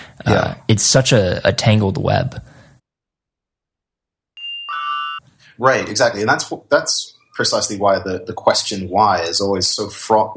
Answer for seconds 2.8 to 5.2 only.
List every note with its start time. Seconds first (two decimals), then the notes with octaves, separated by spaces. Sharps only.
4.37 F7
4.69 D6 E6 F#6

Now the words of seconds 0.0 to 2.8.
Yeah. Uh, it's such a, a, tangled web.